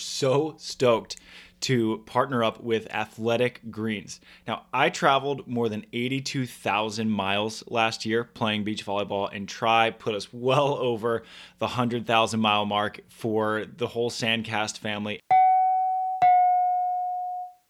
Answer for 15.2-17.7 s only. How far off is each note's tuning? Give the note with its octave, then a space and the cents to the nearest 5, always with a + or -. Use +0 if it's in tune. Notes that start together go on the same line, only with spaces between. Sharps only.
F#5 +20
F#5 -35